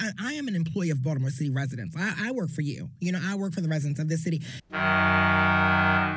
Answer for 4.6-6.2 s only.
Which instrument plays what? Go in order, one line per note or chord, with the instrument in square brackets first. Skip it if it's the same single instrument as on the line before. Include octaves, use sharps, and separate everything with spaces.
[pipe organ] F#2 D#3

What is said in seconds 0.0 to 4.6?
I am an employee of Baltimore City residents. I, I, work for you. You know, I work for the residents of this city,